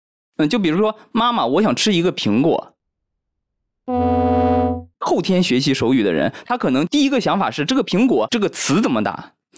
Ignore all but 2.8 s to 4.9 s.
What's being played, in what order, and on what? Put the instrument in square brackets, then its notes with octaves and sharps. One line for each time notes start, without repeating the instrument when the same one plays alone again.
[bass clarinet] F2 [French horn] B3